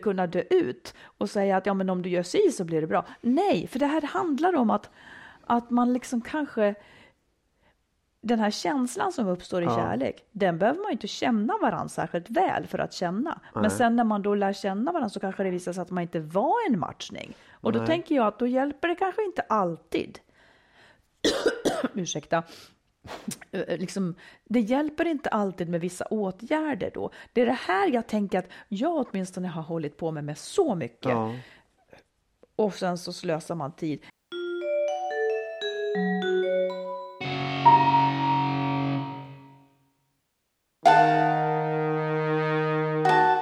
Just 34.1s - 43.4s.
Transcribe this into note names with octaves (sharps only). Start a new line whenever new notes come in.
F4
D5
F#5
A4
E5
G#4
F#3
F#4
C#5
B5
C#3 F#4
A#5
D#3 F5 F#5 A5
F#4 A5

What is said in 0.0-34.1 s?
kunna dö ut och säga att ja men om du gör si så blir det bra. Nej, för det här handlar om att, att man liksom kanske den här känslan som uppstår i Ja. kärlek, den behöver man inte känna varandra särskilt väl för att känna. Men sen när man då lär känna varandra så kanske det visar sig att man inte var en matchning. Och då Nej. tänker jag att då hjälper det kanske inte alltid. Ursäkta. Eh, Liksom, det hjälper inte alltid med vissa åtgärder då. Det är det här jag tänker att jag åtminstone har hållit på med med så mycket. ja. Och sen så slösar man tid.